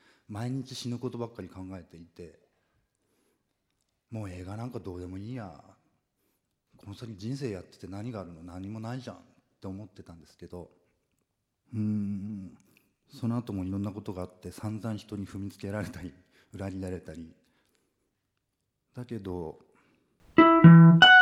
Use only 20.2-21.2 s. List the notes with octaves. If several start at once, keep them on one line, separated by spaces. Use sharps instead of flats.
E4
E3
F#5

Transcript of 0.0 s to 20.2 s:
毎日死ぬことばっかり考えていてもう映画なんかどうでもいいやこの先人生やってて何があるの何もないじゃんって思ってたんですけどうんその後もいろんなことがあって散々人に踏みつけられたり裏切られたり。だけど